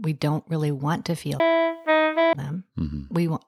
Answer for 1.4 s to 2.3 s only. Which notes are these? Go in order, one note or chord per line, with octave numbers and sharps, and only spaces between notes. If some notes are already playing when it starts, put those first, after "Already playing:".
Already playing: E4
D#4
E4